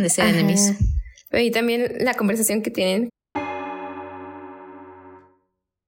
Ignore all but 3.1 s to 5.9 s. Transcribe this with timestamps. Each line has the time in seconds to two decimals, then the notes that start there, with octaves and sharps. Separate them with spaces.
3.35 F#2 D4 G#5 C7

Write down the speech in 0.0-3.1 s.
de ser enemies. Y también la conversación que tienen